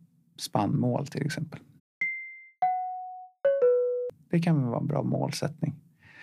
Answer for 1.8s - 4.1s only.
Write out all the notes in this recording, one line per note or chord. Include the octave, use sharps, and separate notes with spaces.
C7
F#5
C#5
B4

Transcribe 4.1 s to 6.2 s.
Det kan vara en bra målsättning.